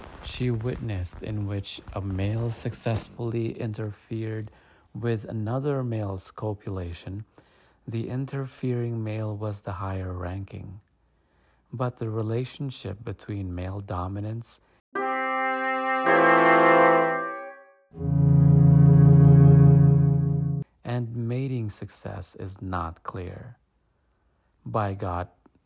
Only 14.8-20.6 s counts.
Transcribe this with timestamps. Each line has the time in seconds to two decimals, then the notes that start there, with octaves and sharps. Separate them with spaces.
14.95 C4 G4
16.06 E3 A3 F4 G4 C5 C#5
17.96 E2 C#3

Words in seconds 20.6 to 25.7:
and mating success is not clear. Bygott